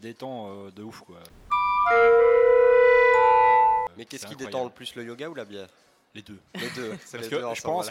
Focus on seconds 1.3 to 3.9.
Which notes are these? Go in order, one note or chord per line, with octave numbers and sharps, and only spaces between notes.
B5 D6
A#4 F5 E6
B4
A5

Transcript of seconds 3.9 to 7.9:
Mais qu'est-ce qui détend le plus, le yoga ou la bière? Les deux. Les deux. Parce les deux que je pense voilà.